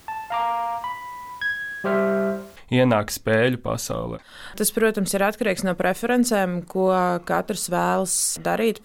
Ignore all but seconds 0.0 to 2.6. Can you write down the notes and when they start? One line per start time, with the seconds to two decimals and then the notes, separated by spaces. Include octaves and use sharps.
0.08 A5
0.30 F5 A#5 D6
0.84 B5
1.42 G#6
1.84 G3 G4 C5 E5 F6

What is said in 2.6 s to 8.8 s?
ienāk spēļu pasaulē. Tas, protams, ir atkarīgs no preferencēm, ko katrs vēlas darīt.